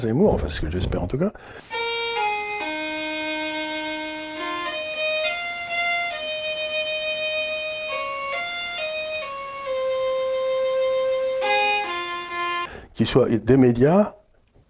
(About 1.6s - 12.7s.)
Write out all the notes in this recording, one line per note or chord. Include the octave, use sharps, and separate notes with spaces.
A#4
G#4
D#4
F4
D#5
D#5
F5
F5
D#5
C#5
F5
D#5
C#5
C5
G#4
F4
F4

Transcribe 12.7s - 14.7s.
qui soit des médias